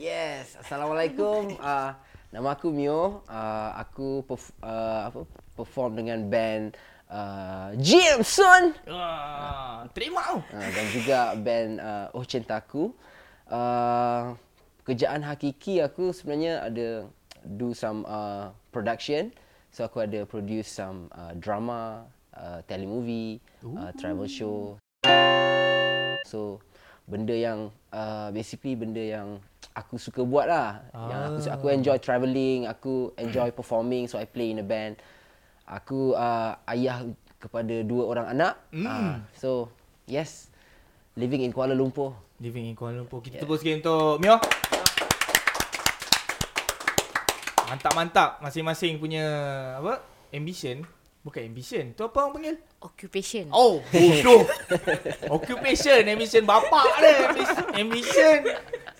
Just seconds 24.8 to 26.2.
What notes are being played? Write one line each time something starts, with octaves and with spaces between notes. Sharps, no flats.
C3 F4 C#5 A6 F7